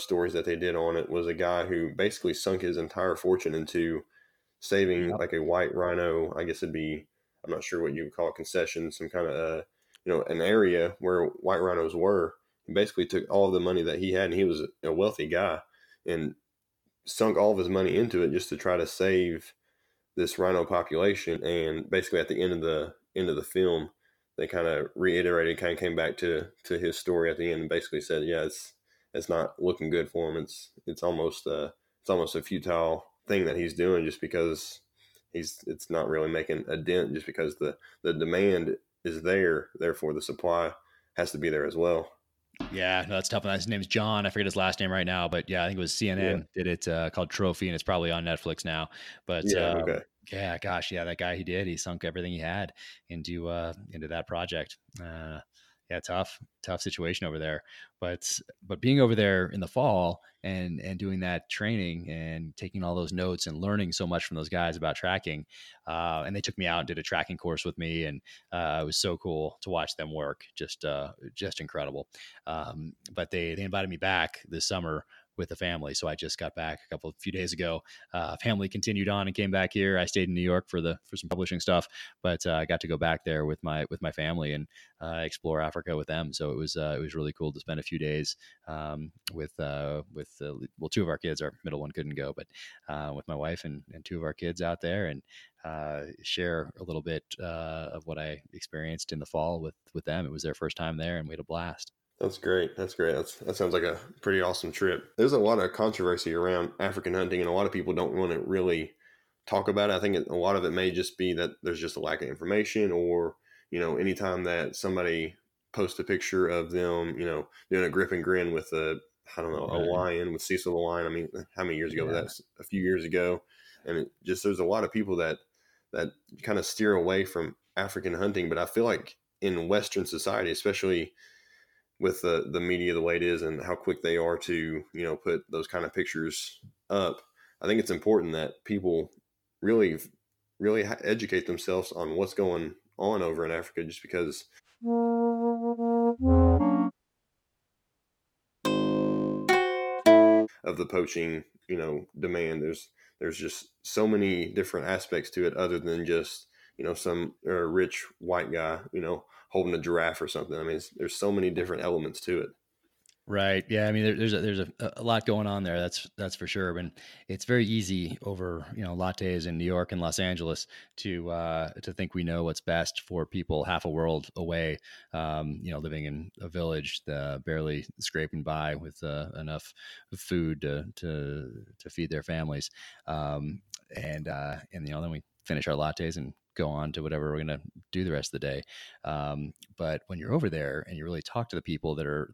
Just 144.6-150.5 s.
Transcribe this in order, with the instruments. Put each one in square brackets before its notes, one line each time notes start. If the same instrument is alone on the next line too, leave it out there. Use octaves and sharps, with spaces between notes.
[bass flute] A#3
A#3
[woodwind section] E2 [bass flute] C4
[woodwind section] F#3 A#3 C#4 [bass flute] D4
[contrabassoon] G#1 [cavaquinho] C5
[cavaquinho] F#4 C5
[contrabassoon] A2 [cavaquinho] E4